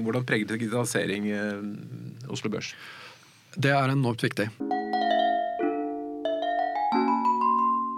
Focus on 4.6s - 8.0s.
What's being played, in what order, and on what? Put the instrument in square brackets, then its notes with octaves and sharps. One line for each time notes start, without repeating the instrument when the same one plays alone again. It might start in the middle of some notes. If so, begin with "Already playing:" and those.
Already playing: [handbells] A3 C#4 E4 G#4
F#5
F#5
F5
E5
F5
D4 F4 A4
E5
F5
F#5
G#5
A#3 C#4 F#4 A5
B5
B5
C6
C6